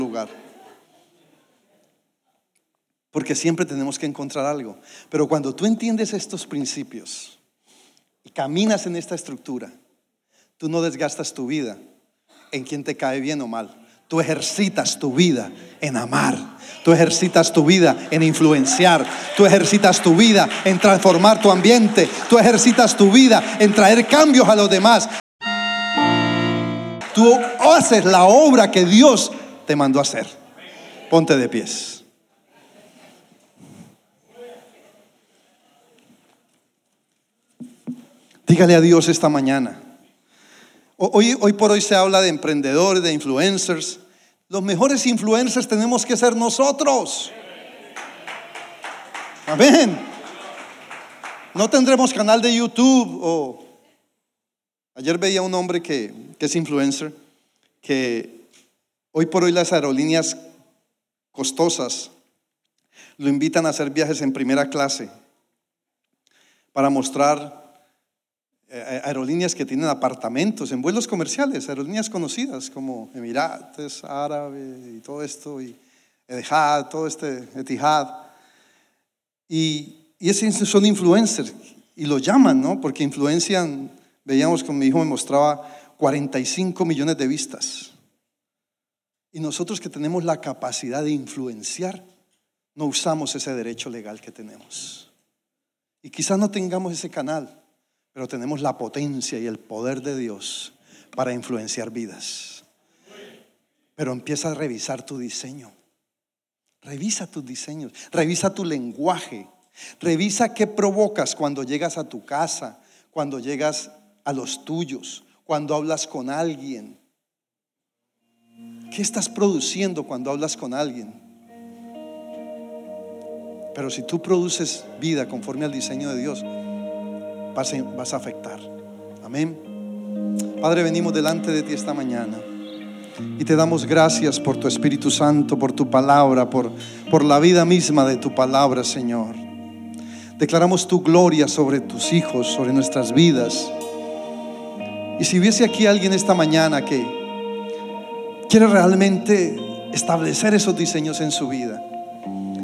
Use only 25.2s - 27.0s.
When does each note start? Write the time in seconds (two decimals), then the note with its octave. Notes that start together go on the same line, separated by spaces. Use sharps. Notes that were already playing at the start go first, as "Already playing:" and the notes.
25.43 G#3 F5 A#5
25.97 A#2 F3 D4 E4 A5